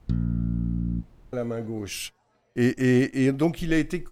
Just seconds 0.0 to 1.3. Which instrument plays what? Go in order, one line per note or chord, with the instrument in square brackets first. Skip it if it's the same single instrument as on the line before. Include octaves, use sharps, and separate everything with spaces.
[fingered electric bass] A#1